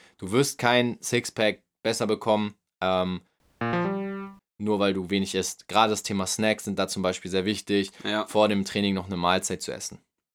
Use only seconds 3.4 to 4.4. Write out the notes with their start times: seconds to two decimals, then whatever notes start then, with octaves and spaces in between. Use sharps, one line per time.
3.61 A#2
3.73 F3
3.85 G3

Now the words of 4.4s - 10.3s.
nur weil du wenig isst. Gerade das Thema Snacks sind da zum Beispiel sehr wichtig, ja. vor dem Training noch eine Mahlzeit zu essen.